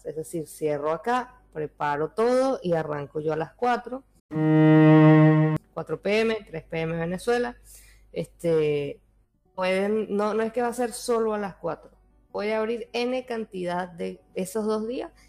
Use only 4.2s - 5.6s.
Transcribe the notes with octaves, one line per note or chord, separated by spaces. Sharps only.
D#3